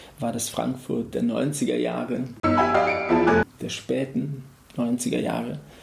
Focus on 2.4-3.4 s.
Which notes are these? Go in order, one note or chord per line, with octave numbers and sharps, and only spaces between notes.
G1 D#4 E6 C#7
G4 E5 G#5 B5
G4 D5 D#5 F5
C#7 D7
E2 F3 E4 G#4 A5
F1 A3 G#5 D6 F#6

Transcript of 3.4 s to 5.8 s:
der späten 90er Jahre,